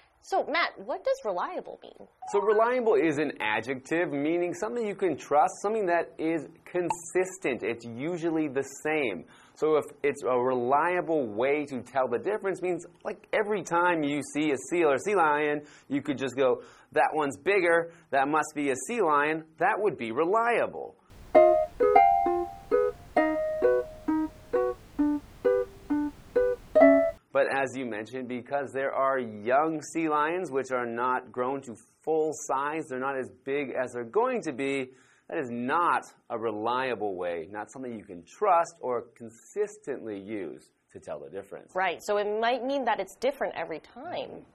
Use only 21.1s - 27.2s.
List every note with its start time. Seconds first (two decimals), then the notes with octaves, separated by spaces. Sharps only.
21.35 F4 D#5 F5
21.80 G#4 B4
21.95 F5 G5
22.26 F4
22.71 G#4 B4
23.16 D#4 D#5 F5
23.62 F#4 B4
24.08 D#4
24.53 F#4 B4
24.99 D4
25.45 G4 B4
25.90 D4
26.36 G4 B4
26.75 D#5
26.80 C#4 D5 E5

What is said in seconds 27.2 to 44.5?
But as you mentioned, because there are young sea lions which are not grown to full size, they're not as big as they're going to be, that is not a reliable way, not something you can trust or consistently use to tell the difference. Right, so it might mean that it's different every time.